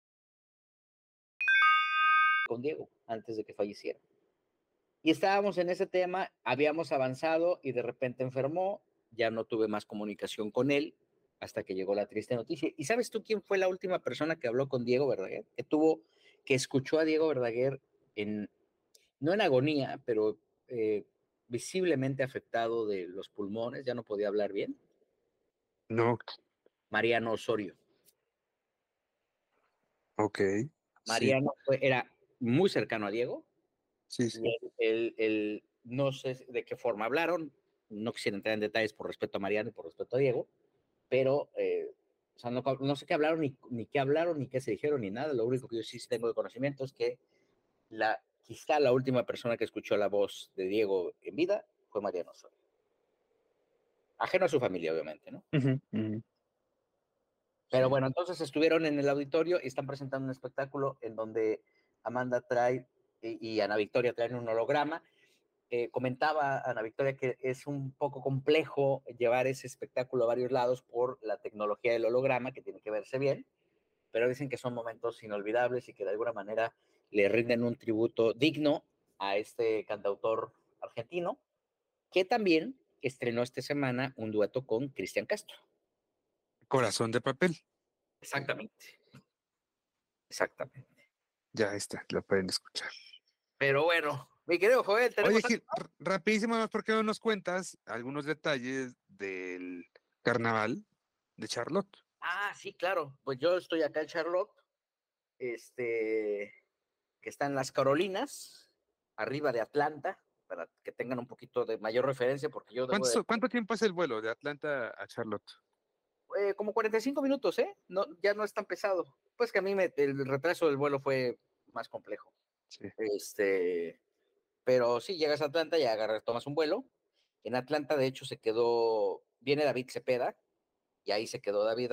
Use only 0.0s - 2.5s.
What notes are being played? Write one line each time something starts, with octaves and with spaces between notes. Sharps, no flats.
D#7
G6
C#7
D#6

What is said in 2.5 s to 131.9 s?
con Diego antes de que falleciera. Y estábamos en ese tema, habíamos avanzado y de repente enfermó, ya no tuve más comunicación con él, hasta que llegó la triste noticia. ¿Y sabes tú quién fue la última persona que habló con Diego Verdaguer? Que tuvo, que escuchó a Diego Verdaguer en, no en agonía, pero eh, visiblemente afectado de los pulmones, ya no podía hablar bien. No. Mariano Osorio. Ok. Mariano era muy cercano a Diego. Sí, sí. Él, no sé de qué forma hablaron, no quisiera entrar en detalles por respeto a Mariano y por respeto a Diego, pero eh, o sea, no, sé qué hablaron, ni, ni, qué hablaron, ni qué se dijeron, ni nada. Lo único que yo sí tengo de conocimiento es que la, quizá la última persona que escuchó la voz de Diego en vida fue Mariano Osorio. Ajeno a su familia, obviamente, ¿no? Pero bueno, entonces estuvieron en el auditorio y están presentando un espectáculo en donde Amanda trae y, y Ana Victoria traen un holograma eh, comentaba Ana Victoria que es un poco complejo llevar ese espectáculo a varios lados por la tecnología del holograma, que tiene que verse bien, pero dicen que son momentos inolvidables y que de alguna manera le rinden un tributo digno a este cantautor argentino, que también estrenó esta semana un dueto con Cristian Castro. Corazón de papel. Exactamente. Exactamente. Ya está, lo pueden escuchar. Pero bueno, mi querido Joel, tenemos. Oye, rapidísimo, más porque no nos cuentas algunos detalles del carnaval de Charlotte. Ah, sí, claro. Pues yo estoy acá en Charlotte, este, que está en las Carolinas, arriba de Atlanta, para que tengan un poquito de mayor referencia, porque yo. ¿Cuánto tiempo es el vuelo de Atlanta a Charlotte? Eh, como 45 minutos, ¿eh? No, ya no es tan pesado. Pues que a mí me, el retraso del vuelo fue más complejo. Sí. Este, pero sí, llegas a Atlanta y agarras, tomas un vuelo. En Atlanta, de hecho, se quedó, viene David Cepeda, y ahí se quedó David